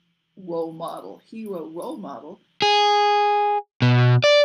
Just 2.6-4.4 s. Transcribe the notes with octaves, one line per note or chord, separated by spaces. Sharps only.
G#4
B2
D5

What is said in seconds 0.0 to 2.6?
role model, hero role model,